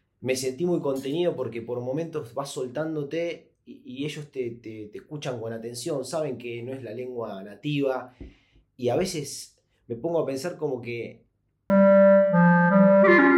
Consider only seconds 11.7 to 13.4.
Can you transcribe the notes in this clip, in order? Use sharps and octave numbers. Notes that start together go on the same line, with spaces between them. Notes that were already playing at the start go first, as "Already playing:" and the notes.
Already playing: G3
F3
G3
G4
F4
C#4